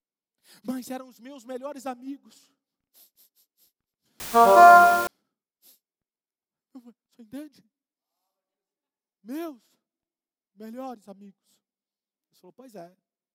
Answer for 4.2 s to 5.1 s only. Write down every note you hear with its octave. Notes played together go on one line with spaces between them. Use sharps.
A#3
G3
F4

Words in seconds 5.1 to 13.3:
Você entende? Meus melhores amigos. Ele falou: Pois é.